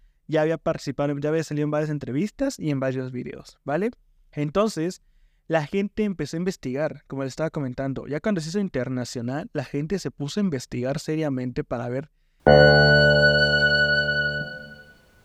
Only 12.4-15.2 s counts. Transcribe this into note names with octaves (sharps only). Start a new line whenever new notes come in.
D2 F#6